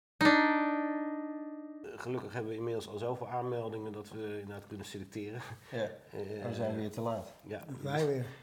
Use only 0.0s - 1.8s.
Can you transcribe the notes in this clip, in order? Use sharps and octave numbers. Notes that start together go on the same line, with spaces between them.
D4 D#4